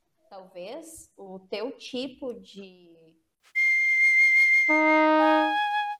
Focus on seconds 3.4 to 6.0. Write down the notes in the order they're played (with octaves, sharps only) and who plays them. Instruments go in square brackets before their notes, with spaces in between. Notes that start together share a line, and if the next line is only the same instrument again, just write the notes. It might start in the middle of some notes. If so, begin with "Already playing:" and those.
[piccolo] C7
[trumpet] D#4
[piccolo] G#5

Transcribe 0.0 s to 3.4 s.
Talvez o teu tipo de